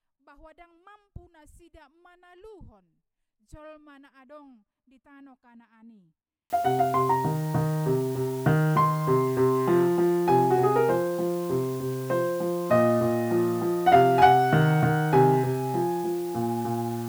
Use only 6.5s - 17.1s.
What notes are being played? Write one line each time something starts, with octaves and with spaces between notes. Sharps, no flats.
F5
C3 F#5
F5
C3 C6
A#5
D#3
D#3
C3
C3
D#3
D#3 C6
C3
C3
F3
F3
C3 G#5
F#4
C3
G#4
A#4
F3 C5
F3
C3
C3
F3 C5
F3
A#2 D#5
A#2
F3
F3
F#5
C3 F5
G#5
C3 F#5
D#3
D#3
C3 G#5
C3
F3
F3
A#2
A#2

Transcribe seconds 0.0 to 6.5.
bahwa dang mampu nasida manaluhon. Jol mana adong di tano ani.